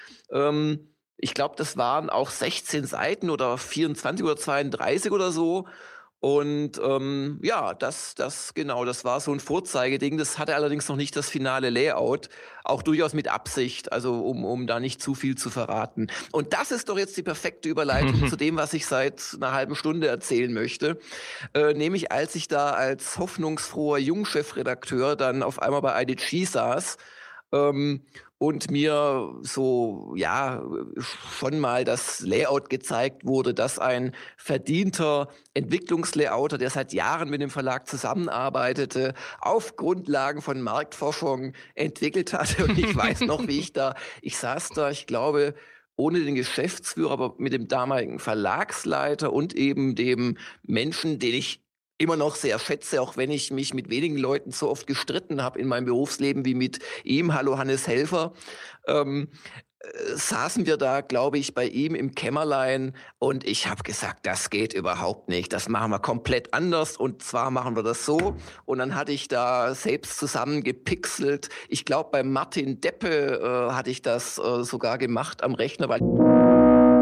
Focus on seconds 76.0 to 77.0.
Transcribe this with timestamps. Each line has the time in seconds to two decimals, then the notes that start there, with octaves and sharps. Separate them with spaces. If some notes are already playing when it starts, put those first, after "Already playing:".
Already playing: B1 A#2 F3
76.18 B3 D#4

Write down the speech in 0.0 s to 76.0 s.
Ähm, ich glaube, das waren auch 16 Seiten oder 24 oder 32 oder so. Und ähm, ja, das, das genau, das war so ein Vorzeigeding. Das hatte allerdings noch nicht das finale Layout, auch durchaus mit Absicht, also um, um da nicht zu viel zu verraten. Und das ist doch jetzt die perfekte Überleitung zu dem, was ich seit einer halben Stunde erzählen möchte. Äh, nämlich als ich da als hoffnungsfroher Jungchefredakteur dann auf einmal bei IDG saß ähm, und mir so, ja, schon mal das Layout gezeigt wurde, dass ein verdienter Entwicklungslayouter, der seit Jahren mit dem Verlag zusammenarbeitete, auf Grundlagen von Marktforschung entwickelt hatte. Und ich weiß noch, wie ich da, ich saß da, ich glaube, ohne den Geschäftsführer, aber mit dem damaligen Verlagsleiter und eben dem Menschen, den ich immer noch sehr schätze, auch wenn ich mich mit wenigen Leuten so oft gestritten habe in meinem Berufsleben wie mit ihm. Hallo Hannes Helfer. Ähm, saßen wir da, glaube ich, bei ihm im Kämmerlein und ich habe gesagt, das geht überhaupt nicht. Das machen wir komplett anders und zwar machen wir das so. Und dann hatte ich da selbst zusammengepixelt. Ich glaube, bei Martin Deppe äh, hatte ich das äh, sogar gemacht am Rechner, weil